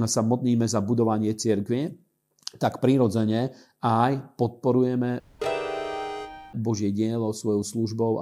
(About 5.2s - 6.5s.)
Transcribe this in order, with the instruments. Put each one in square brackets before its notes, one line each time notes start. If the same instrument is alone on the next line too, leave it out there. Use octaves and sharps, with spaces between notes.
[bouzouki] D3 G4 E5 [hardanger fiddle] D#4 G5 [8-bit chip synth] G#4 [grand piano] A#4 B4